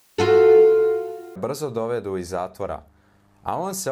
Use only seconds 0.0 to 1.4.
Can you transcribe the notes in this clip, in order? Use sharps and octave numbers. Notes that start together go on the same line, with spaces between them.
F4 F#4 A4